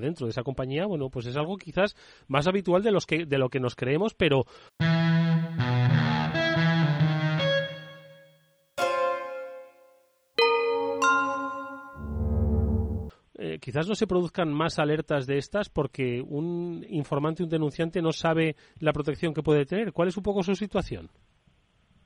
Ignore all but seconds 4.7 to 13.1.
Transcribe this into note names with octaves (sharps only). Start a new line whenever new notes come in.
E3
B2
D#2
E4
E3
D3
D#3
C#5
C#4 F4 A4 C5
C#4 A#4 A#5
C6 F6
F#1 D2 G2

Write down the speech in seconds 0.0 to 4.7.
dentro de esa compañía, bueno, pues es algo quizás más habitual de los que de lo que nos creemos, pero